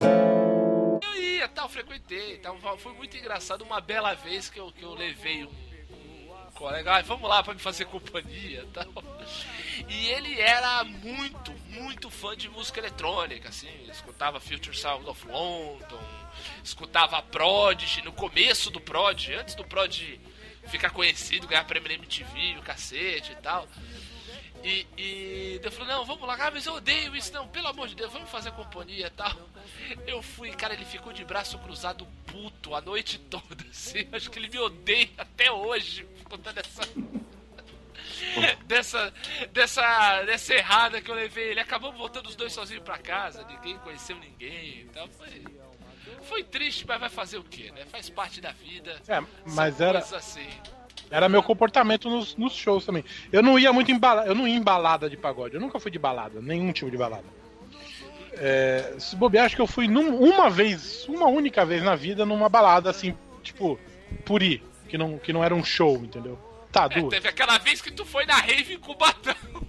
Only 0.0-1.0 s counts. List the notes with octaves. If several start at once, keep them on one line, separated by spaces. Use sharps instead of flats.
E3 F3 A3 C#4 E4